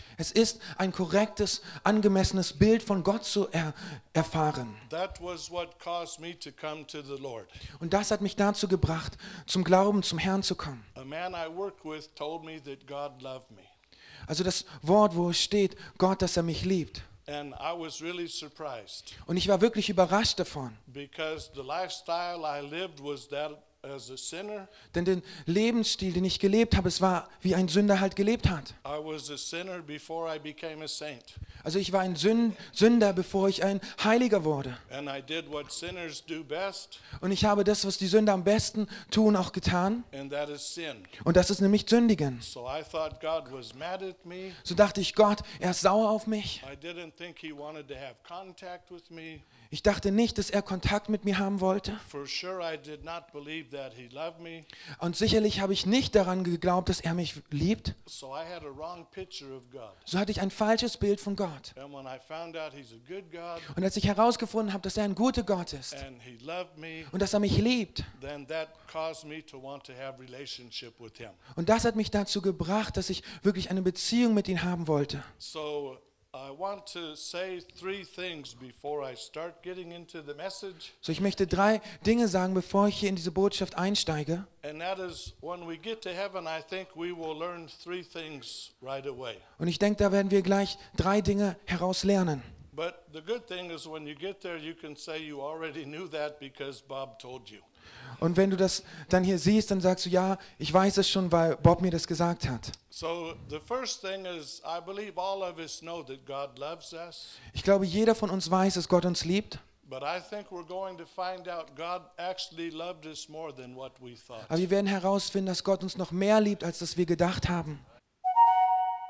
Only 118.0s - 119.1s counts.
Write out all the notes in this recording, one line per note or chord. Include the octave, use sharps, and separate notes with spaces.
F#5
A#5
F#5